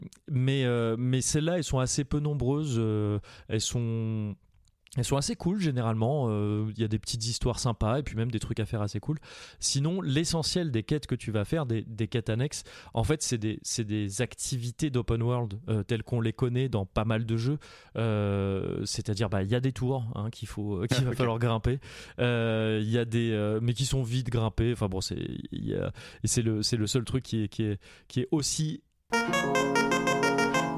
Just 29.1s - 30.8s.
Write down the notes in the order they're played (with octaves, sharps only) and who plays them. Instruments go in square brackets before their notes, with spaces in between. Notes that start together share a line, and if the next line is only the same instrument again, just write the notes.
[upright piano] A#3 [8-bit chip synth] A#4
[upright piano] F3
[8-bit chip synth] C#5
[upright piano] C#3
[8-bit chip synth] C5
[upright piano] C#4
[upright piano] A#3 [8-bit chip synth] A#4
[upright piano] F3 [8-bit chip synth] C5
[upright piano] C#3 [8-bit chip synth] C5
[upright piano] C#4 [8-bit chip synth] A#4
[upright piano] A#3 [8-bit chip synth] A#4
[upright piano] E3 [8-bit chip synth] C5